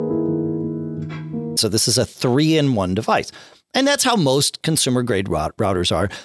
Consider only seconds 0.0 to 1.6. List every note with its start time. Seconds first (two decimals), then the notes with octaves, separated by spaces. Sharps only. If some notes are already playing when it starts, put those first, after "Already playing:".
Already playing: D#3 A#3 G#4 B4
0.10 E4
0.28 D#3
0.63 A#3
0.97 D#3
1.33 A#3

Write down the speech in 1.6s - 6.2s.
So this is a three in one device. And that's how most consumer grade routers are.